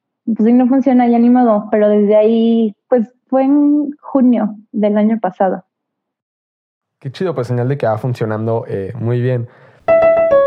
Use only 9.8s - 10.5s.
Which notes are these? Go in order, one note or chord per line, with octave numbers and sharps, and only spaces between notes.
E5
E5
E5
C#5